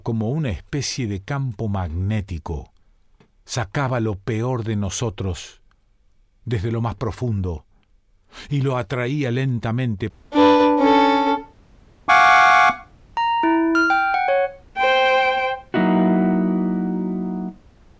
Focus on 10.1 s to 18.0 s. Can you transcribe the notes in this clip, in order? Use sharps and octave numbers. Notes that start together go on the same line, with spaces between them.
D4 B4
C#4 A4
F5 F#5 G#5 C#6 D6
A#5
E4
F6
G5
F#5
C#5
C5 G5
F#3 A#3 D#4 E4 F#4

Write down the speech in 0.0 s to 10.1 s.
como una especie de campo magnético sacaba lo peor de nosotros desde lo más profundo y lo atraía lentamente